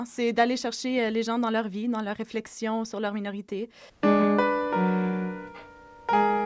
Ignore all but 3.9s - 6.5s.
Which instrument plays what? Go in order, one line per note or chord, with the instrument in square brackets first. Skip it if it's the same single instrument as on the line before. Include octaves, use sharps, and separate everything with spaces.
[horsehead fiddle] G#3 [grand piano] D4
[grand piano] B4
[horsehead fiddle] F#3 [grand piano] A#4
[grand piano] A#4
[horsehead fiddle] G#3 [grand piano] G#4